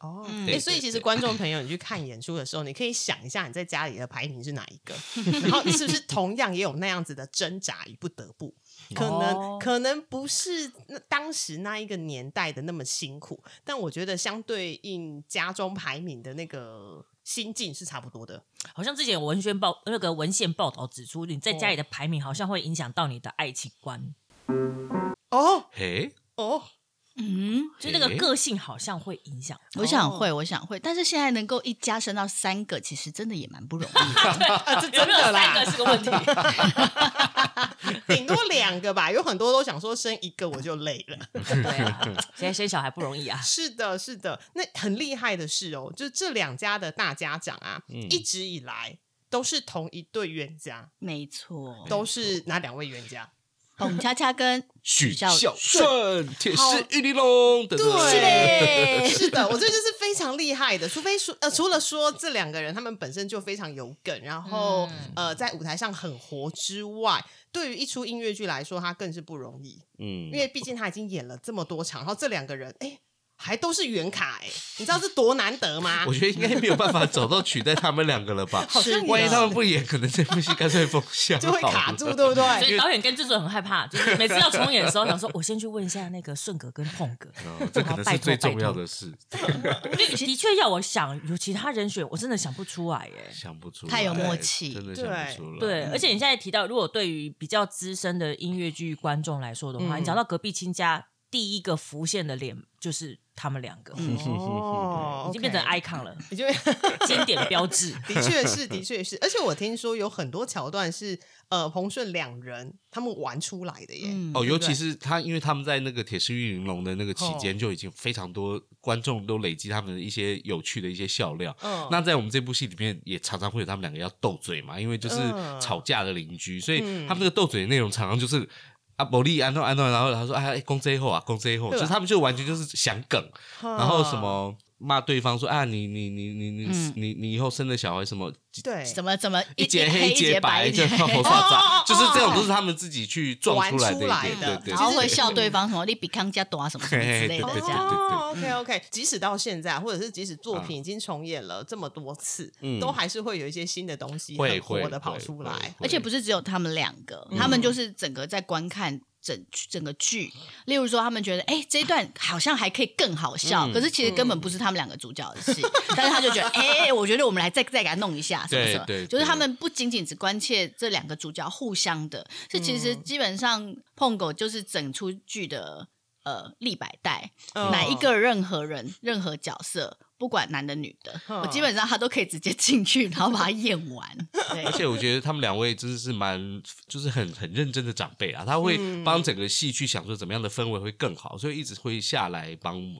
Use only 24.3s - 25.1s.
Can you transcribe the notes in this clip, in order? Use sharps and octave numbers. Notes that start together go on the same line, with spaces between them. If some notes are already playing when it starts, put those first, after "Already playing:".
C3
F#3 C4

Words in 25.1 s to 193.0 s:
哦。嘿，哦，嗯，就那个个性好像会影响。我想会，我想会，但是现在能够一家生到三个，其实真的也蛮不容易这真的啦三个，是个问题？顶多两个吧。有很多都想说生一个我就累了。对啊，现在生小孩不容易啊。是的，是的，那很厉害的是哦，就是这两家的大家长啊，一直以来都是同一对冤家，没错，都是哪两位冤家？彭恰恰跟许孝孝顺顺、铁石玉玲珑，对是的，我觉得这是非常厉害的。除非说，呃，除了说这两个人他们本身就非常有梗，然后、呃，在舞台上很活之外，对于一出音乐剧来说，他更是不容易，嗯因，为毕竟他已经演了这么多场，然后这两个人，哎。还都是原卡哎、你知道这多难得吗 我？觉得应该没有办法找到取代他们两个了吧？是万一他们不演，可能这部戏干脆封箱 就会卡住，对不对？所以导演跟制作人很害怕，就是每次要重演的时候，想说我先去问一下那个顺哥跟碰哥，哦这可能是最重要的事，的的确要我想有其他人选，我真的想不出来耶。想不出来，太有默契真的想不出来。对，而且你现在提到，如果对于比较资深的音乐剧观众来说的话，你讲到隔壁亲家，第一个浮现的脸就是他们两个，哦已经变成 icon 了，你就 经典标志。的确是，的确是，而且我听说有很多桥段是呃彭顺两人他们玩出来的耶。嗯。哦，尤其是他，因为他们在那个铁狮玉玲珑的那个期间，就已经非常多观众都累积他们的一些有趣的一些笑料。嗯。那在我们这部戏里面，也常常会有他们两个要斗嘴嘛，因为就是嗯。吵架的邻居，所以他们那个斗嘴的内容常常就是。啊，伯利安诺安诺，然后他说：“哎，公这一后啊，公这一后，对吧就是他们就完全就是想梗，然后什么骂对方说啊，你你你你你你你以后生的小孩什么对，怎么怎么一节黑一节白，一节黑就头发长，就是这种都是他们自己去撞出来的一点，玩出来的。对对，然后会笑对方什么你比康家多啊什么什么之类的。嘿嘿对这样。哦，OK OK，即使到现在，或者是即使作品已经重演了这么多次，都还是会有一些新的东西会很活的跑出来。而且不是只有他们两个，他们就是整个在观看整整个剧。例如说，他们觉得哎、这一段好像还可以更好笑，可是其实根本不是他们两个主角的戏，但是他就觉得哎、我觉得我们来再再给他弄一下什么什么，对对就是他们不仅仅只关切这两个主角互相的，是其实基本上碰狗就是整出剧的。呃，立百代，嗯。哪一个任何人、任何角色，不管男的女的，嗯。我基本上他都可以直接进去，然后把它演完。对。而，且我觉得他们两位真的是蛮，就是很很认真的长辈啊，他会帮整个戏去想说怎么样的氛围会更好，所以一直会下来帮